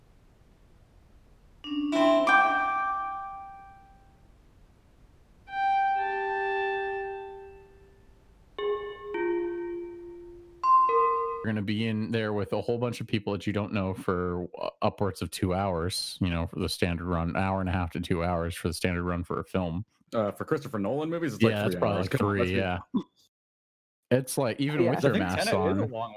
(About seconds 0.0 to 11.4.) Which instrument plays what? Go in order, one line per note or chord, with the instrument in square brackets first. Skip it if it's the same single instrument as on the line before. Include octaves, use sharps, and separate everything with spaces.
[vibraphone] C#4 D4
[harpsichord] C4 E4
[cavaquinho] G5 D6
[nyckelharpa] G5
G4 A5
[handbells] G#4
F4
C6
A#4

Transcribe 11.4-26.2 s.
going to be in there with a whole bunch of people that you don't know for uh, upwards of two hours you know for the standard run hour and a half to two hours for the standard run for a film Uh, for Christopher Nolan movies, it's yeah like that's three probably hours. like Come on, let's three yeah it's like even Yeah. with I their think masks Tenet is a long